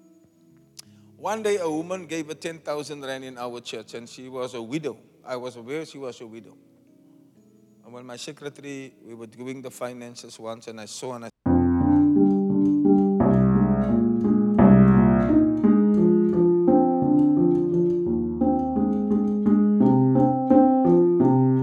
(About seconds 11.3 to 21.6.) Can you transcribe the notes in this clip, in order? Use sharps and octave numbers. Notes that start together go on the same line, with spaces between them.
F2
D3
G3
D3
G3
C2
G#3
A#2
G#3
C2
A#2
D#4
G#3
F3
F3
C4
D3
F3
F3
D#2
C4
G#3
G#3
G#3
C3
C4
C4
F3
C3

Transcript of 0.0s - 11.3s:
One day a woman gave a 10,000 rand in our church and she was a widow. I was aware she was a widow. And when my secretary, we were doing the finances once and I saw and I